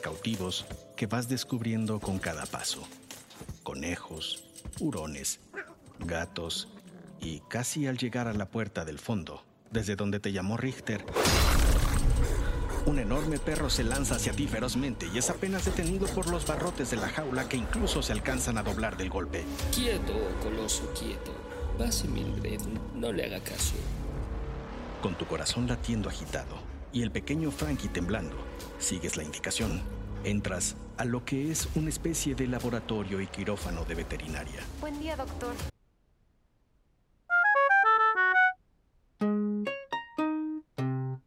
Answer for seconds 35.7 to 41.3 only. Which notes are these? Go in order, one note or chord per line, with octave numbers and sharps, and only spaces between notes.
F5
G#5
C#5
G5
A4
A4
F#4
F#5
G#3
C#5
A#5
D#4
C3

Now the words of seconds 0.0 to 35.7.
cautivos que vas descubriendo con cada paso. Conejos, hurones, gatos y casi al llegar a la puerta del fondo, desde donde te llamó Richter, un enorme perro se lanza hacia ti ferozmente y es apenas detenido por los barrotes de la jaula que incluso se alcanzan a doblar del golpe. Quieto, coloso, quieto. Pase, Mildred, no le haga caso. Con tu corazón latiendo agitado y el pequeño Frankie temblando, sigues la indicación. Entras a lo que es una especie de laboratorio y quirófano de veterinaria. Buen día, doctor.